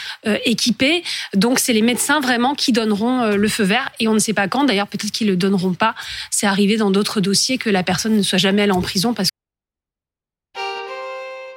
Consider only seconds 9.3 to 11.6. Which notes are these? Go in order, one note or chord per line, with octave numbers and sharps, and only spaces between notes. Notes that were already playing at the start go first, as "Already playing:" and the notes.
G4 A#4
C5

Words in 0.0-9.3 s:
équipé. Donc c'est les médecins vraiment qui donneront le feu vert et on ne sait pas quand. D'ailleurs, peut-être qu'ils le donneront pas. C'est arrivé dans d'autres dossiers que la personne ne soit jamais allée en prison parce